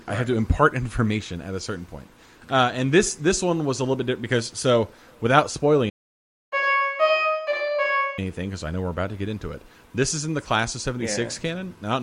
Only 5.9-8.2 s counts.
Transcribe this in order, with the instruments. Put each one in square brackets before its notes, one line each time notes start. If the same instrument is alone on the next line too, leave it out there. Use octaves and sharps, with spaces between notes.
[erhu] C#5
D#5
D5
C#5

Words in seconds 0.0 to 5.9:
I have to impart information at a certain point. Uh, and this this one was a little bit different because so without spoiling